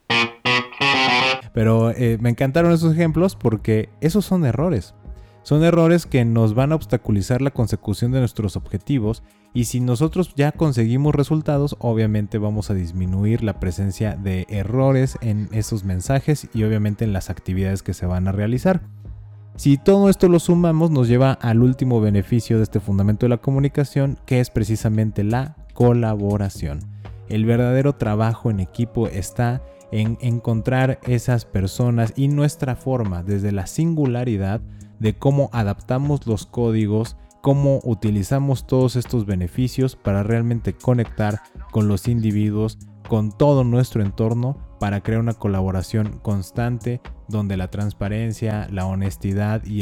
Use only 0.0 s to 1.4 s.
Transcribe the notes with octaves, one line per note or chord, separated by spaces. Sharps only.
A#2
B2
C#3
C3
B2
C3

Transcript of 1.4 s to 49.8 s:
Pero eh, me encantaron esos ejemplos porque esos son errores. Son errores que nos van a obstaculizar la consecución de nuestros objetivos y si nosotros ya conseguimos resultados, obviamente vamos a disminuir la presencia de errores en esos mensajes y obviamente en las actividades que se van a realizar. Si todo esto lo sumamos, nos lleva al último beneficio de este fundamento de la comunicación, que es precisamente la colaboración. El verdadero trabajo en equipo está en encontrar esas personas y nuestra forma desde la singularidad de cómo adaptamos los códigos, cómo utilizamos todos estos beneficios para realmente conectar con los individuos, con todo nuestro entorno para crear una colaboración constante donde la transparencia, la honestidad y